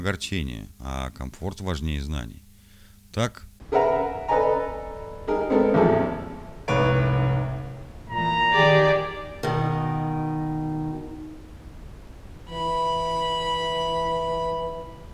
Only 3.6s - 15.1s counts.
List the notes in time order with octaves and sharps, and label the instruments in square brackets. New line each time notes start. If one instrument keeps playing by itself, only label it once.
[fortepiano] G#4 A#4 B4 E5 F#5 A#5
A4 B4 D5 D#5 G#5 A#5
G3 D#4 G#4 A#4
G#3 B3 C4 D#4 A4 A#4
A1 E2 F3 G#4 A4
[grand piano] F1 C2 G#2 B4 C#5 D7
[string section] A#2 E3 [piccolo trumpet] A#5
[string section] D#3 G4 G#4 [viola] D5
[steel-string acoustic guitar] B2 D#3
[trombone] E3 [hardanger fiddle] B5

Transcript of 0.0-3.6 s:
огорчение, а комфорт важнее знаний. Так